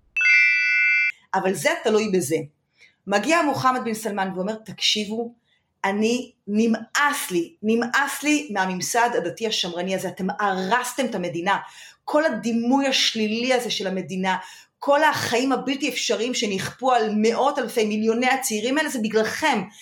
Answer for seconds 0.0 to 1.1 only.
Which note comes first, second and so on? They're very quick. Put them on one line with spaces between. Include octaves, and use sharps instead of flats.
E7 F#6 C7 D7 B6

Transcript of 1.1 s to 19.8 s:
אבל זה תלוי בזה. מגיע מוחמד בן סלמן ואומר, תקשיבו, אני, נמאס לי, נמאס לי מהממסד הדתי השמרני הזה, אתם הרסתם את המדינה, כל הדימוי השלילי הזה של המדינה, כל החיים הבלתי אפשריים שנכפו על מאות אלפי מיליוני הצעירים האלה זה בגללכם,